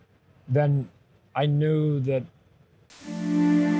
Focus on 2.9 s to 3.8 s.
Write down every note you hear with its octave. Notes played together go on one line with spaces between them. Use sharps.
F3 A3 D4